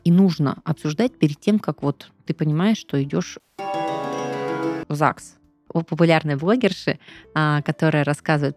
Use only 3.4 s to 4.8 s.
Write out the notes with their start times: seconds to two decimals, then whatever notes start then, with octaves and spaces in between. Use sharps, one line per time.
3.59 G3 C#5
3.74 E3 C#5
3.87 C#3 D#5
4.03 B3
4.13 C5
4.18 B3 C#5
4.32 G#3 B4
4.48 E3 A#4
4.63 E3 A4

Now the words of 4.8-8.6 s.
в ЗАГС? У популярной блогерши, а, которая рассказывает